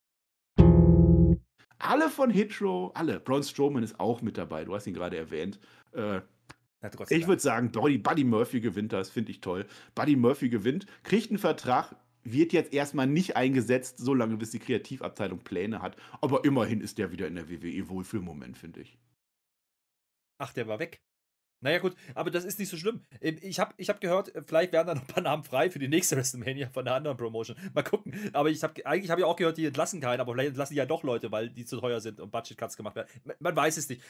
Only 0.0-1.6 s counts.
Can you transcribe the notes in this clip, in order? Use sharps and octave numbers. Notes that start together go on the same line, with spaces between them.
B1 E2 E3 F3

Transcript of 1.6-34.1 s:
alle von Hitro, alle. Braun Strowman ist auch mit dabei, du hast ihn gerade erwähnt. Äh, ich würde sagen, Buddy, Buddy Murphy gewinnt das, finde ich toll. Buddy Murphy gewinnt, kriegt einen Vertrag, wird jetzt erstmal nicht eingesetzt, solange bis die Kreativabteilung Pläne hat. Aber immerhin ist der wieder in der WWE wohl für den Moment, finde ich. Ach, der war weg. Naja, gut, aber das ist nicht so schlimm. Ähm, Ich habe ich hab gehört, äh, vielleicht werden da noch ein paar Namen frei für die nächste WrestleMania von einer anderen Promotion. Mal gucken. Aber ich habe eigentlich habe ich auch gehört, die entlassen keinen, aber vielleicht entlassen die ja doch Leute, weil die zu teuer sind und Budget Cuts gemacht werden. Man- weiß es nicht.